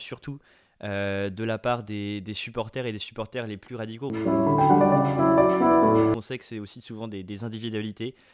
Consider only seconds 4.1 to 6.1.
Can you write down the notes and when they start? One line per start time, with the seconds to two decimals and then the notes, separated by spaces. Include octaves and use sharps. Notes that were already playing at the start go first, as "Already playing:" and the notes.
Already playing: A2 D6
4.24 G3 C#4 E4
4.46 D3 B5
4.58 G5
4.70 G3 D4 F#5
4.81 D5
4.92 C#3 D5
5.15 F#3 C#4 E4
5.37 F#3 D5
5.60 B3 E4
5.83 A2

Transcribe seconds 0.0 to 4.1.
surtout euh, de la part des, supporters et des supporters les plus radicaux.